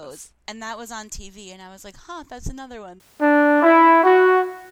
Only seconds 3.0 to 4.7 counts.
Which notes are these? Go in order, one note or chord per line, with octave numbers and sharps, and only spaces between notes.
D4
E4
F#4